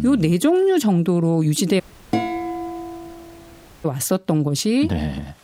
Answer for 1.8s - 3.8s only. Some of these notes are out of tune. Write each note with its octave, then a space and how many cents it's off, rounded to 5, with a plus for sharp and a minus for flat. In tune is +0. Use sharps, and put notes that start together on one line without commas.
E4 +35 F#5 -45